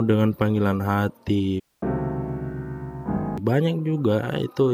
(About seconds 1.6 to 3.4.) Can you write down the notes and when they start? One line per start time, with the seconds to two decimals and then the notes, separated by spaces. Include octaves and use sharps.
1.82 C#2 C3 D#3 F#3 A3
3.06 G1 F#2 D#3 G#3 B3